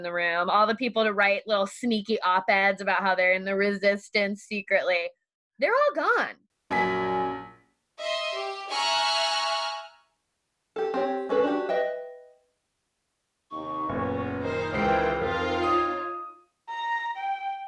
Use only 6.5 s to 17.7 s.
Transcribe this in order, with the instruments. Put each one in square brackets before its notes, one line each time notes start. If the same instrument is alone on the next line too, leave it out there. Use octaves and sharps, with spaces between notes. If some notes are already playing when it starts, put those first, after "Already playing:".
[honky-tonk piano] A#1 G#5 B6 [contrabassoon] F#2
[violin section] D#5 E5 C6
G4
E5 G#5 A#5 C#6 F6 F#6
[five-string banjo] G4 A4
C4 G4 C#5
G#3 C#4 A4 B4
D4 F#4 G4
B4 D#5 E5 G5
[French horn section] D#2 C3 D#4 [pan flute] C#6
[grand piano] F#1 A#2 [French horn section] E2 B3 C#4
[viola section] D#3 D#4 C5 [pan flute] A#4
[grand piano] C#2 C7 [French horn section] D#3 F4 C5 [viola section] E3 G5
[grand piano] F2 [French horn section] F3 C4 [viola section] D#4 F4
[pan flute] C#5 [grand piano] D#6
[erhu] A#5
G5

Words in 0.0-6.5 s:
the room, all the people to write little sneaky op eds about how they're in the resistance secretly, they're all gone.